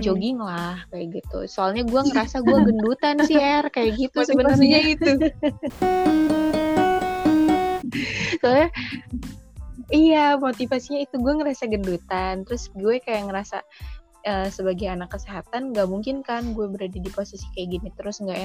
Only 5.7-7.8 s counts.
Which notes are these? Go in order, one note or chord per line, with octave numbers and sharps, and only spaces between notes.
F#4
D#4
D#4
D#4
F#4
F#4
D#4
F#4